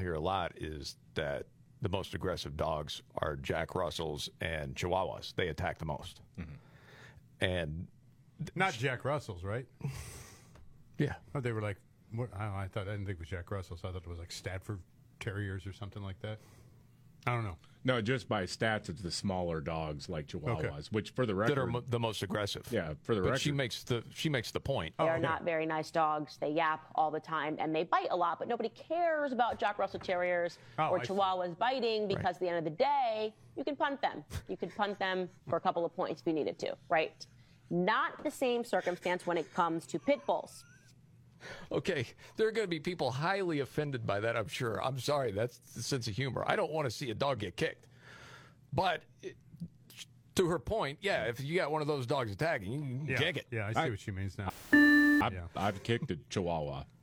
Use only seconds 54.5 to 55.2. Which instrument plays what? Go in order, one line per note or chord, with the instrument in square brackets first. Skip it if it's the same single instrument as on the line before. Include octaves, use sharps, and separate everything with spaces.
[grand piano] D4 [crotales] A6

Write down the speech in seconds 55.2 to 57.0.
I've, yeah. I've kicked a Chihuahua